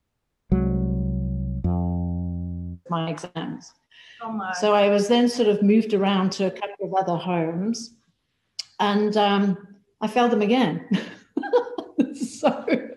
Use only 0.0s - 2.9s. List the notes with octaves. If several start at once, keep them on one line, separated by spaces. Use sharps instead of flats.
C2 F#3 G#3
F2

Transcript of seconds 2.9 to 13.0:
my exams. Oh my. So I was then sort of moved around to a couple of other homes. And um, I failed them again. so